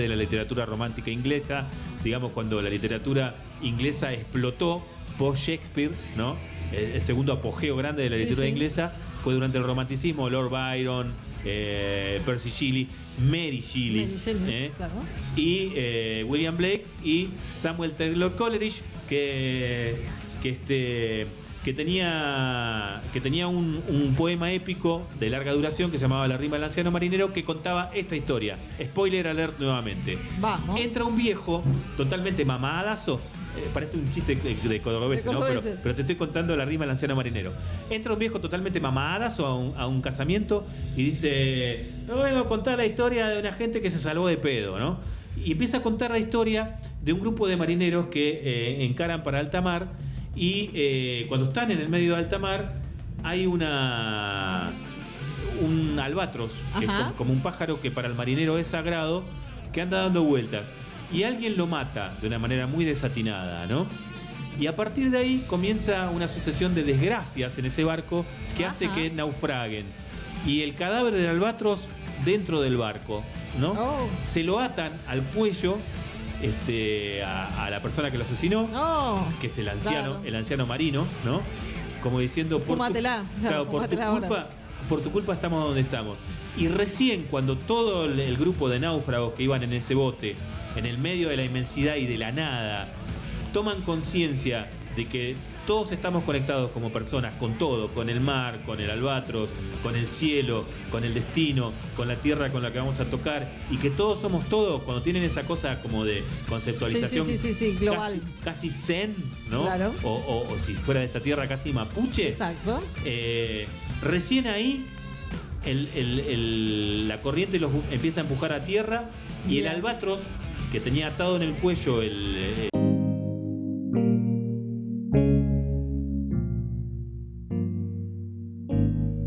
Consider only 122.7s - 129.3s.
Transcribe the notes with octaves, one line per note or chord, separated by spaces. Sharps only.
G#2 D#3 G3 C4 D#4
A#2 G3 A#3
C#2 C#3 G#3 C#4
C2 A#2 F3
G2 F3 A#3
G#1 G#2 D#3 A#3 C#4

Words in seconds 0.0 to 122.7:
de la literatura romántica inglesa, digamos cuando la literatura inglesa explotó post Shakespeare, ¿no? El, el segundo apogeo grande de la Sí, literatura sí. inglesa fue durante el romanticismo, Lord Byron, eh, Percy Shelley, Mary Shelley, Mary Shelley, ¿eh? claro. y eh, William Blake y Samuel Taylor Coleridge que, que este que tenía que tenía un, un poema épico de larga duración que se llamaba La rima del anciano marinero que contaba esta historia. Spoiler alert nuevamente. Vamos. Entra un viejo totalmente mamadazo. eh, parece un chiste de, de cordobés, ¿no? Pero, te estoy contando la rima del anciano marinero. Entra un viejo totalmente mamadazo a un, a un casamiento y dice: No vengo a contar la historia de una gente que se salvó de pedo, ¿no? Y empieza a contar la historia de un grupo de marineros que eh, encaran para alta mar y eh, cuando están en el medio de alta mar hay una un albatros, que es como, como un pájaro que para el marinero es sagrado, que anda dando vueltas. Y alguien lo mata de una manera muy desatinada, ¿no? Y a partir de ahí comienza una sucesión de desgracias en ese barco que hace que naufraguen. Y el cadáver del albatros dentro del barco, ¿no? Oh. Se lo atan al cuello este, a, a la persona que lo asesinó No. que es el anciano, Claro. el anciano marino, ¿no? Como diciendo por tu, Fúmatela, claro, claro, por tu ahora. culpa, por tu culpa estamos donde estamos. Y recién cuando todo el, el grupo de náufragos que iban en ese bote, en el medio de la inmensidad y de la nada, toman conciencia de que todos estamos conectados como personas con todo, con el mar, con el albatros, con el cielo, con el destino, con la tierra con la que vamos a tocar, y que todos somos todos, cuando tienen esa cosa como de conceptualización Sí, sí, sí, global. Casi, casi zen, ¿no? Claro. O, o- o si fuera de esta tierra casi mapuche. Exacto. Eh, recién ahí el- el- el- la corriente los empieza a empujar a tierra y el albatros que tenía atado en el cuello el, el- El-